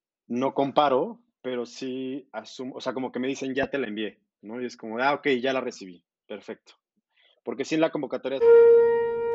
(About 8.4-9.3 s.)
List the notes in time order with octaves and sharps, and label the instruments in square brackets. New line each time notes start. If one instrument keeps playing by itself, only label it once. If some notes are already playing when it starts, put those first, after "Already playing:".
Already playing: [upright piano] A#4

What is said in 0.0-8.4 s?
no comparo, pero sí asumo, o sea, como que me dicen, ya te la envié, ¿no? Y es como, ah, ok, ya la recibí, perfecto. Porque si en la convocatoria